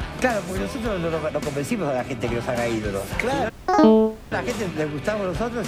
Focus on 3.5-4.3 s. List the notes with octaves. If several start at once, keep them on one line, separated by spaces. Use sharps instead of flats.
F#4
G#4
D#4
A3